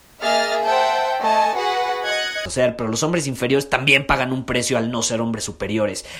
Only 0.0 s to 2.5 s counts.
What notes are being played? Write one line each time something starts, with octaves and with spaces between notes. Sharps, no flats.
A#3 G#4 D#5 E5 F6 A6
C5 E5 F#5 G5 A5 G6
A3 D#5 G#5 A5
F#4 G#4 B4 F#5
D#5 F#6 G#6 C#7